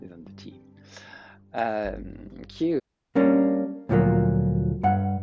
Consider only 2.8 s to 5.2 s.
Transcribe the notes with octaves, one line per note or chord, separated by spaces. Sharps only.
G3 A#3 C#4 D4
D2 A#2 F3 F#3 A#3
G2 F#5